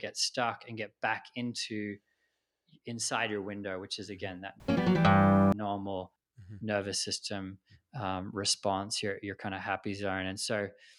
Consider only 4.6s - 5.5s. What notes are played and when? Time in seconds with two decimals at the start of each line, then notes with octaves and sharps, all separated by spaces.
4.68 A#3 C#4
4.77 G3 B3
4.86 F#3 A#3
4.95 E3 G3
5.05 G2